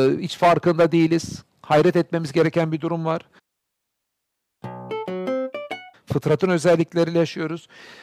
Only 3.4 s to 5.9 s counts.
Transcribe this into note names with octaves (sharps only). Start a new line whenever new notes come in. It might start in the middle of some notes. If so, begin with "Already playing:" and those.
B1
A4
F#3
C4
D5
F#5